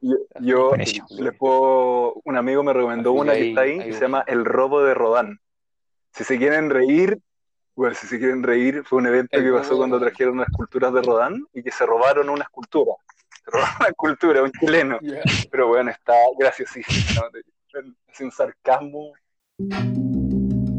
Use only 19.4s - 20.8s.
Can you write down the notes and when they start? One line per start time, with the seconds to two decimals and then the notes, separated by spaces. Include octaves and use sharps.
19.59 G3
19.78 B2
19.96 C4
20.14 C2
20.32 G3
20.50 B2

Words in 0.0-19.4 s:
yo, yo película. les puedo, un amigo me recomendó Así una que está ahí, ahí que se llama. El robo de Rodán. Si se quieren reír, bueno, si se quieren reír, fue un evento El que pasó cuando trajeron unas esculturas de Rodán y que se robaron una escultura. Se robaron una escultura, un chileno. Pero bueno, está graciosísimo. ¿no? Es un sarcasmo.